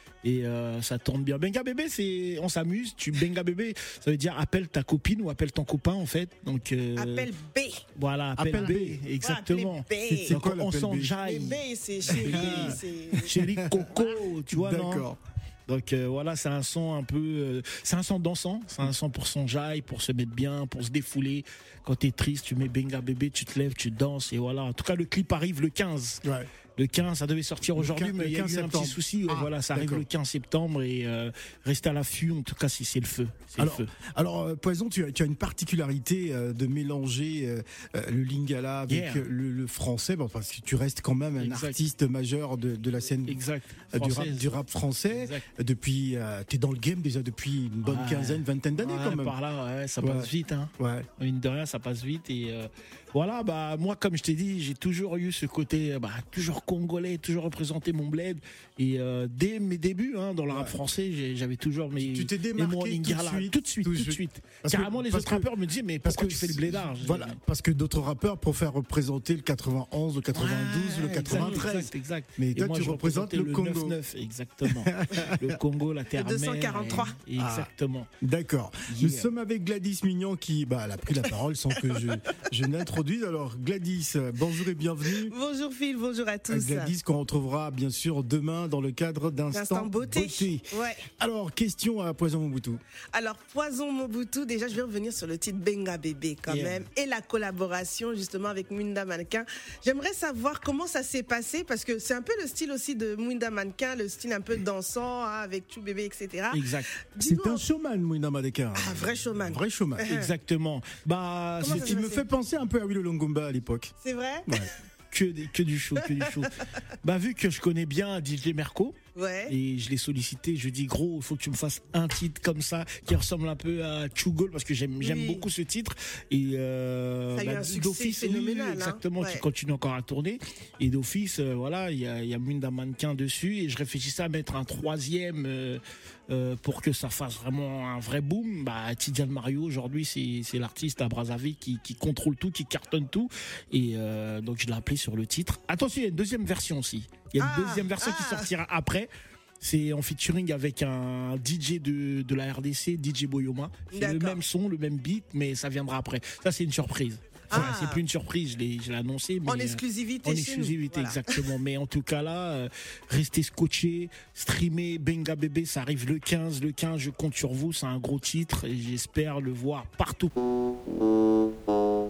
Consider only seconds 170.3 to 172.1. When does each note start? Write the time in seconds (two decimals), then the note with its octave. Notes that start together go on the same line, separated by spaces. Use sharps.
170.36 B2
170.86 E1
171.00 A2
171.68 G#2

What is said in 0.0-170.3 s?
et euh, ça tourne bien. Benga bébé, c'est on s'amuse. Tu benga bébé, ça veut dire appelle ta copine ou appelle ton copain en fait. Donc euh, appelle B. Voilà, appelle, B. exactement. C'est quoi on s'enjaille. B, c'est chéri, chéri Coco, tu vois non donc euh, voilà, c'est un son un peu, euh, c'est un son dansant, c'est un son pour son jaille, pour se mettre bien, pour se défouler. Quand t'es triste, tu mets Benga bébé, tu te lèves, tu danses et voilà. En tout cas, le clip arrive le 15. Ouais. Le 15, ça devait sortir aujourd'hui, mais il y a eu un petit souci. Ah, voilà, ça arrive le 15 septembre et euh, reste à l'affût. En tout cas, si c'est le feu. Alors, le feu. alors euh, Poison, tu as, tu as une particularité de mélanger le lingala avec le, français, parce que tu restes quand même un artiste majeur de, de la scène exact. du, rap, du rap français. Exact depuis, euh, t'es dans le game déjà depuis une bonne quinzaine, vingtaine d'années quand même. Par là, ouais, ça passe vite. Hein. Ouais. Une de rien, ça passe vite. Et euh, voilà, bah moi, comme je t'ai dit, j'ai toujours eu ce côté, bah, toujours congolais, toujours représenté mon bled. Et euh, dès mes débuts hein, dans le rap français, j'avais toujours mes. Tu t'es démarqué tout, de suite, tout de suite, tout de suite. Carrément, les autres rappeurs me disaient, mais pourquoi que tu fais le blédard Voilà, parce que d'autres rappeurs préfèrent représenter le 91, le 92, le 93. Exact, exact. Mais toi, tu représentes le, Congo. 9 exactement. le Congo, la terre 243. Exactement. Ah, d'accord. Nous sommes avec Gladys Mignon qui bah, elle a pris la parole sans que je, je n'introduise. Alors Gladys, bonjour et bienvenue. Bonjour Phil, bonjour à tous. Gladys qu'on retrouvera bien sûr demain dans le cadre d'Instant beauté. Ouais. Alors question à Poison Mobutu. Alors Poison Mobutu, déjà je vais revenir sur le titre Benga Bébé quand même et la collaboration justement avec Munda Mannequin. J'aimerais savoir comment ça s'est passé parce que c'est un peu le style aussi de Munda Mannequin, le style un peu dansant hein, avec tout bébé, etc. Exact. C'est un showman, Mouina Madeka. Un vrai showman. Vrai showman. Exactement. Bah, il me fait penser un peu à Willow Longomba à l'époque. C'est vrai? Ouais. que, que du show, que du show. bah, vu que je connais bien DJ Merco, Ouais. Et je l'ai sollicité. Je dis gros, il faut que tu me fasses un titre comme ça qui ressemble un peu à Chugol parce que j'aime j'aime beaucoup ce titre. Et euh, ça a eu bah, un succès phénoménal. Hein. exactement, qui continue encore à tourner. Et d'office, euh, voilà, il y a y a d'un mannequin dessus et je réfléchissais à mettre un troisième euh, euh, pour que ça fasse vraiment un vrai boom. Bah Tidiane Mario aujourd'hui c'est c'est l'artiste à Brazzaville qui qui contrôle tout, qui cartonne tout. Et euh, donc je l'ai appelé sur le titre. Attention, il y a une deuxième version aussi. Il y a une ah, deuxième version qui ah. sortira après. C'est en featuring avec un DJ de, de la RDC, DJ Boyoma. C'est le même son, le même beat, mais ça viendra après. Ça, c'est une surprise. Ah. C'est plus une surprise, je l'ai, annoncé. Mais en exclusivité. En exclusivité, exactement. mais en tout cas là, euh, restez scotché, streamer Benga Bébé, ça arrive le 15. Le 15, je compte sur vous, c'est un gros titre et j'espère le voir partout,